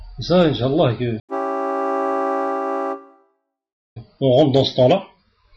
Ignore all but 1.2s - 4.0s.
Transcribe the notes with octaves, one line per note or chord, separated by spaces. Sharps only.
C#4 E4 G4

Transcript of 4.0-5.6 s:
on rentre dans ce temps-là,